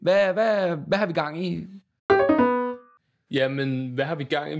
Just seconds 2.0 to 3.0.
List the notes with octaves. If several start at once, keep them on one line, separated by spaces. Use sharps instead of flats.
G4
C#5
D#4
B3